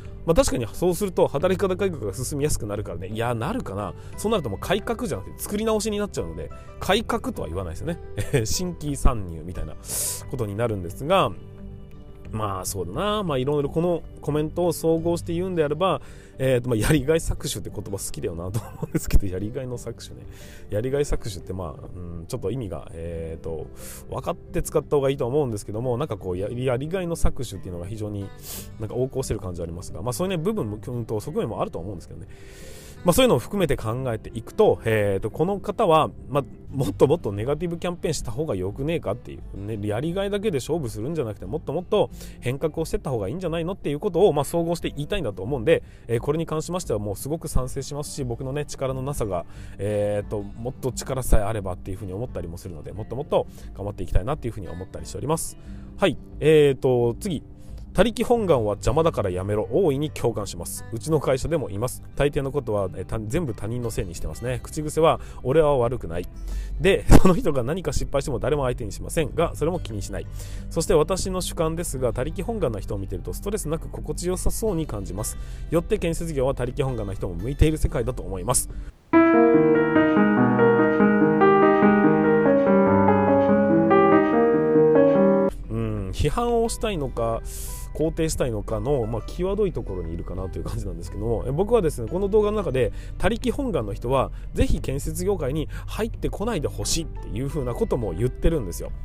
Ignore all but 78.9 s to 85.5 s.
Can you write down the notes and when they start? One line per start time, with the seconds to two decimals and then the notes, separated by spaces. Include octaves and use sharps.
79.13 E4
79.33 A#3
79.54 D#3
79.75 A#4
79.95 D#4
80.16 G#3
80.37 B2
80.59 A#4
80.79 D#4
81.00 G#3
81.21 D#3
81.41 G4
81.62 D#4
81.82 G#3
82.04 D#3
82.24 A#4
82.46 C#4
82.66 G3
82.86 G2
83.08 G#4
83.28 C#4
83.49 G#3
83.70 E3
83.90 G4
84.12 D#4
84.33 A#3
84.53 D#3
84.75 D#3
84.95 C#4
85.15 G3